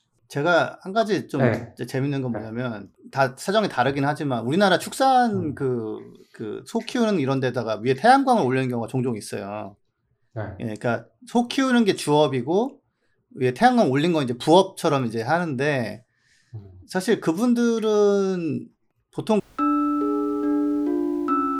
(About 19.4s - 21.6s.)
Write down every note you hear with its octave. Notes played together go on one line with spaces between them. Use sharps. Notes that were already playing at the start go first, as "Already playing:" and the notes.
D4 E6
G#4
D4
F4
C#4 E6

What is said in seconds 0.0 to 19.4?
제가 한 가지 좀 네. 재밌는 건 뭐냐면 다 사정이 다르긴 하지만 우리나라 축산 음. 그그소 키우는 이런 데다가 위에 태양광을 올리는 경우가 종종 있어요. 네. 예, 그러니까 소 키우는 게 주업이고 위에 태양광 올린 건 이제 부업처럼 이제 하는데 음. 사실 그분들은 보통